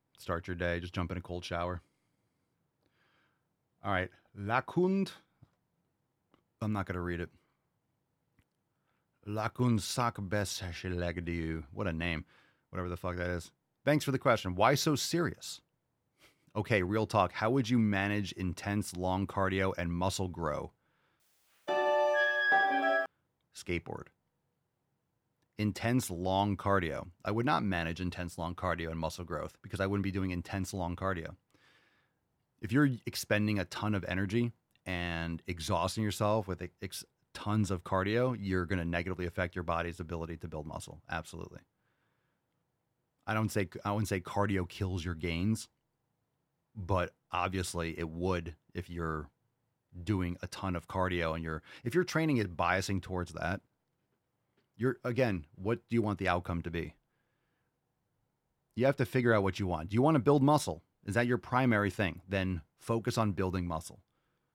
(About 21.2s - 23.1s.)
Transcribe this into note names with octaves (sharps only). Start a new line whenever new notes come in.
F#4 D5 A5
G#6
G4
C#4 G5
E5 G#6